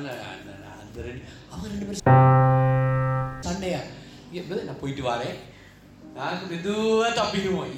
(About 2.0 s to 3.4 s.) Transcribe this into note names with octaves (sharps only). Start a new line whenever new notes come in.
C3